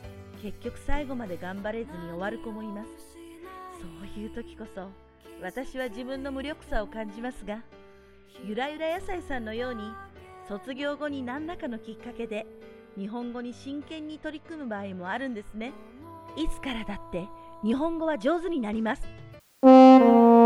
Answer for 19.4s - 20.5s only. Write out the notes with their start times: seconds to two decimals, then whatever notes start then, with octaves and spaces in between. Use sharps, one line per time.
19.64 C4
20.01 A#3